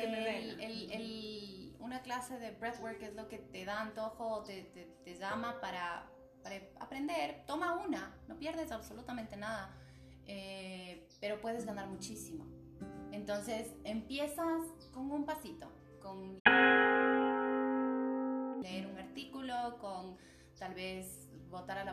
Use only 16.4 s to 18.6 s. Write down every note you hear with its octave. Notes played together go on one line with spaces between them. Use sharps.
C4 G#4 A#4 F#5 G#5